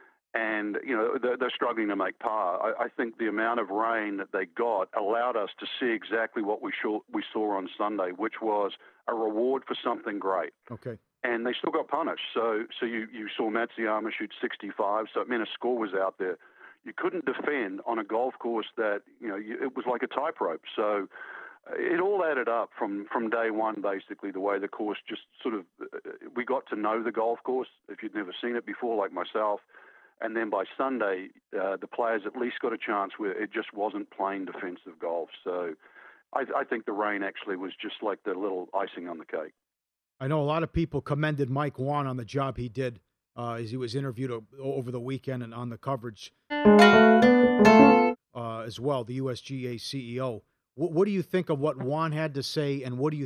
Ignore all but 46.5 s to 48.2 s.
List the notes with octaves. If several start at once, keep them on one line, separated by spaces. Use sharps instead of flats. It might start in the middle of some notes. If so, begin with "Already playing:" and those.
Already playing: D4
G#3
F#4 B4 F5
A3
B3 D4
B3
G#3
A3 F4 A4
C#4
B3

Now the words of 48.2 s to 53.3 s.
uh, as well, the USGA CEO. What, what, do you think of what Whan had to say, and what do you